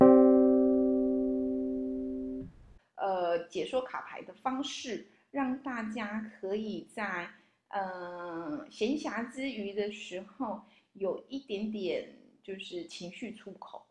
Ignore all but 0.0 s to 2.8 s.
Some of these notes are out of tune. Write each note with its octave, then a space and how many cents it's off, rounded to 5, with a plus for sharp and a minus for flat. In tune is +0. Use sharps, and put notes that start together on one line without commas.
C4 +0 G4 -25 D5 -5